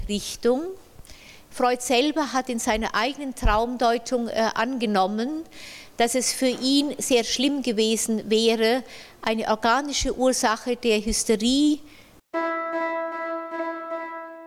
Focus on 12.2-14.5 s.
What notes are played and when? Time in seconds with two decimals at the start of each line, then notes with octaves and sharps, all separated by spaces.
12.34 E4
12.73 E4
13.12 E4
13.52 E4
13.91 E4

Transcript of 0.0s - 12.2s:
Richtung. Freud selber hat in seiner eigenen Traumdeutung äh, angenommen, dass es für ihn sehr schlimm gewesen wäre, eine organische Ursache der Hysterie